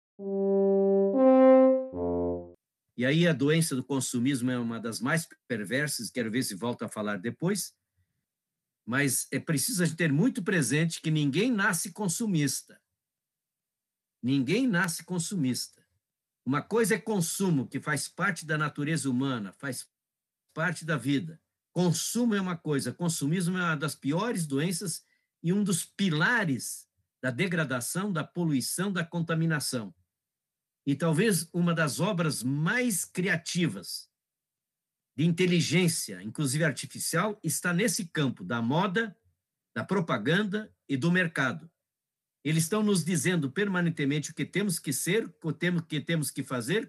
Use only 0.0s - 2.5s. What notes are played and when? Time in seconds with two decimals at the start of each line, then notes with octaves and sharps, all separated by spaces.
0.20 G3
1.14 C4
1.93 F2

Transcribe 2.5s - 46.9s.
e aí a doença do consumismo é uma das mais perversas, quero ver se volto a falar depois, mas é preciso ter muito presente que ninguém nasce consumista. Ninguém nasce consumista. Uma coisa é consumo, que faz parte da natureza humana, faz parte da vida. Consumo é uma coisa, consumismo é uma das piores doenças e um dos pilares da degradação, da poluição, da contaminação. E talvez uma das obras mais criativas de inteligência, inclusive artificial, está nesse campo da moda, da propaganda e do mercado. Eles estão nos dizendo permanentemente o que temos que ser, o que temos que fazer,